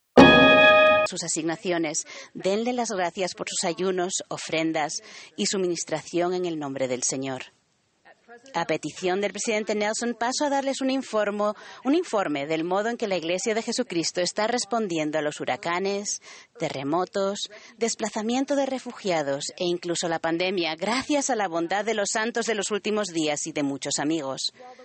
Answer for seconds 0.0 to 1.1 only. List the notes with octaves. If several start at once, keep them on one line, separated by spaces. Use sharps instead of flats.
A#1 C#4 D#5 G#5 A#5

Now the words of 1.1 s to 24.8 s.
sus asignaciones, denle las gracias por sus ayunos, ofrendas y suministración en el nombre del Señor. A petición del presidente Nelson, paso a darles un, un informe del modo en que la Iglesia de Jesucristo está respondiendo a los huracanes, terremotos, desplazamiento de refugiados e incluso la pandemia, gracias a la bondad de los santos de los últimos días y de muchos amigos.